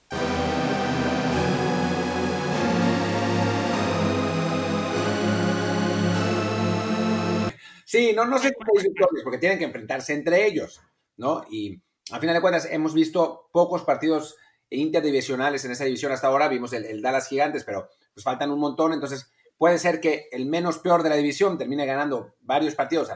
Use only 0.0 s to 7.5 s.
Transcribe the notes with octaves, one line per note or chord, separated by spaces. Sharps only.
E2 C3 D#3 G3 B3 G5
F2 D3 F#3 B3 G#5
G#2 F3 A#3 C#4 A5
A#5
G2 E3 G#3 C4 D#6
G#2 F3 G#3 C#4 F#6
G#2 F3 A3 E6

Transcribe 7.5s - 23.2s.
sí, no, no sé seis victorias, porque tienen que enfrentarse entre ellos, ¿no? Y a final de cuentas hemos visto pocos partidos interdivisionales en esa división hasta ahora, vimos el, Dallas Gigantes, pero pues faltan un montón, entonces puede ser que el menos peor de la división termine ganando varios partidos a